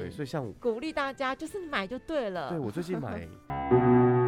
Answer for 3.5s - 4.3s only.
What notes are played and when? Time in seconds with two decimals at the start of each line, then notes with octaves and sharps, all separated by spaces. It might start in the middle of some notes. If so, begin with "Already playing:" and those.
Already playing: C#2
3.71 B2